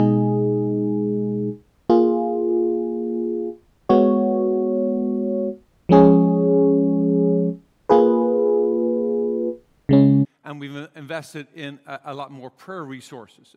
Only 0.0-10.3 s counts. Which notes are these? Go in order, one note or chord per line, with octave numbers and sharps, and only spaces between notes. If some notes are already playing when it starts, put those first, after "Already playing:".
Already playing: B2 G#3 D#4 G#4
A#3 F4 G#4
G#3 B3 F#4 C#5
F3 G#3 C#4 G#4 C#5
A#3 F4 G#4 B4
C#3 G#3 C#4